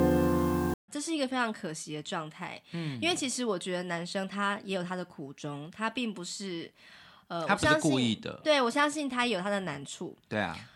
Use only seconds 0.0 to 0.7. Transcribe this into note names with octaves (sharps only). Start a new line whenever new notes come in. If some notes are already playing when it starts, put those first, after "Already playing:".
Already playing: E2 D3 F3 C5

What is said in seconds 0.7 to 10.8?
这是一个非常可惜的状态，嗯，因为其实我觉得男生他也有他的苦衷，他并不是，呃，他不是故意的，对，我相信他也有他的难处，对啊，